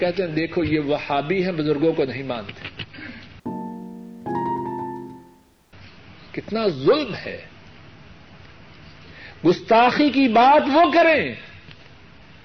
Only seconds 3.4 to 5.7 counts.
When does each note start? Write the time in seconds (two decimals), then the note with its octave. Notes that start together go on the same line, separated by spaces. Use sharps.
3.45 F#3 A#3 D#4 A5
4.26 C3 F3 G#3 C4 E4 G#5
4.35 A#5
4.46 A#5
4.56 A#5
4.65 A5
4.79 A5